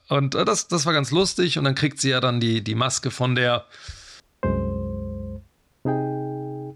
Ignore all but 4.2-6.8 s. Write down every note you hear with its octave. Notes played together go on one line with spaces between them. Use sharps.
C2 F#2 G#3 C5
C3 D#4 G#4 G5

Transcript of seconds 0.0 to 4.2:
Und äh, das, das war ganz lustig. Und dann kriegt sie ja dann die, die Maske von der